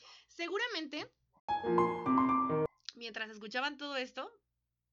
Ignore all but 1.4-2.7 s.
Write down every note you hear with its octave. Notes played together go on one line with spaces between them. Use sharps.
G#5
F3 A#3
C6
C3 D6
C6
D6
D#3